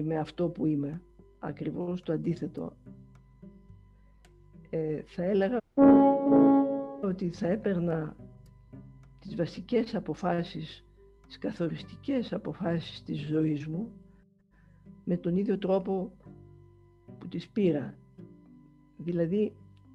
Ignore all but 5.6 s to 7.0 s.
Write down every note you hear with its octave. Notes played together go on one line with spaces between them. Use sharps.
D#2 D#3 F#3 A3 C#4
D#2 C#3 E3 A3 C#4